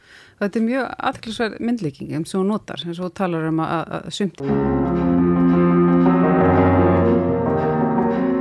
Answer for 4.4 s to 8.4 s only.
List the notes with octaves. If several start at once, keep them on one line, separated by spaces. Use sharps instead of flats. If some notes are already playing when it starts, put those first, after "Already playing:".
Already playing: C#3
C#2
C4
F3
F2
F3
C4
F3
F3
C4
F#3
D#3
F#2
F#2
F3
A#3
A#3
C3
D#3
A#3
F#3
F#3
C4